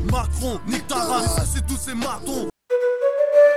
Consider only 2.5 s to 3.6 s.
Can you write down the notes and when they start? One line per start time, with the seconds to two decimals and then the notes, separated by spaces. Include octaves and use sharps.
2.70 B4
2.80 B4
3.01 C#5
3.17 D5
3.33 D5